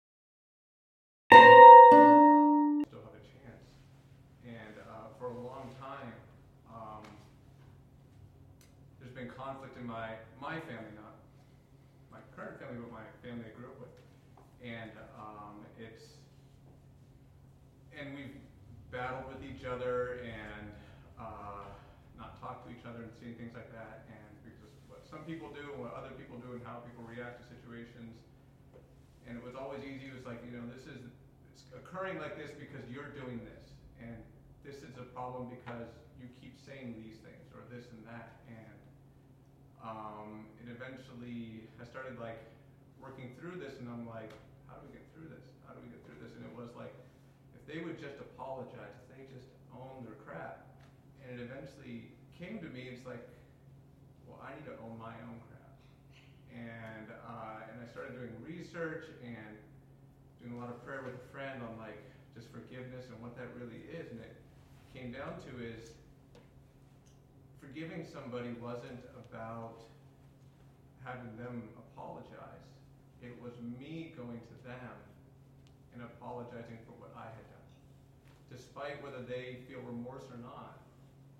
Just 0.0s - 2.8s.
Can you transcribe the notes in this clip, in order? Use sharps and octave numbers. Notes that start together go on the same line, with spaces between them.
B4 C5 A#5
D4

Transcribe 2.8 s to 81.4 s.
still have a chance. And uh, for a long time, um, there's been conflict in my my family, not my current family, but my family I grew up with. And um, it's, and we've battled with each other and uh, not talked to each other and seen things like that. And because what some people do and what other people do and how people react to situations. And it was always easy. It was like, you know, this is it's occurring like this because you're doing this. And this is a problem because you keep saying these things or this and that. And um, and eventually I started like working through this and I'm like, how do we get through this? How do we get through this? And it was like, if they would just apologize, if they just own their crap. And it eventually came to me, it's like, well, I need to own my own crap. And, uh, and I started doing research and doing a lot of prayer with a friend on like just forgiveness and what that really is. And it came down to is forgiving somebody wasn't about having them apologize. It was me going to them and apologizing for what I had done. despite whether they feel remorse or not,